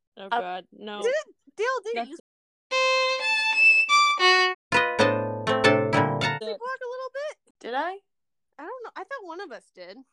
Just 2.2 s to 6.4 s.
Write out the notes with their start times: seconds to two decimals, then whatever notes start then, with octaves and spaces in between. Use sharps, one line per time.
2.72 C5
3.21 A5
3.55 E7
3.90 D6
4.20 F#4
4.72 F4 B4 D#5
4.99 A2 B3 D4 C5 D#5 A5
5.47 A3 C4
5.64 A2 C3 D4 A4 A5
5.93 A#2 D3 G3 E4
6.21 F5 F#5 A5 A#5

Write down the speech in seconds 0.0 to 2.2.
Oh uh, god, no. Did Dale, did That's you it.